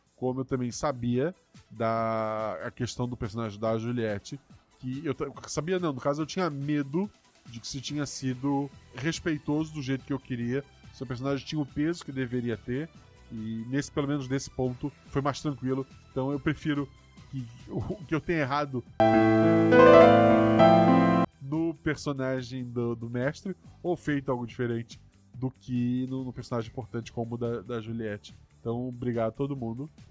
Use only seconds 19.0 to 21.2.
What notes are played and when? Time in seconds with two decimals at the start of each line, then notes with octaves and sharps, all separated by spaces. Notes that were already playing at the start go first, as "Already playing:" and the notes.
Already playing: A2 E5 G5
19.13 A2
19.42 E3
19.72 B3 B4
19.79 C5
19.86 D5
19.93 E5
20.01 A2 D5 F5
20.30 A2
20.59 F3 E5 G5
20.88 C4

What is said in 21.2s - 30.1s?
no personagem do, do mestre ou feito algo diferente do que no, no personagem importante como o da, da Juliette. Então, obrigado a todo mundo.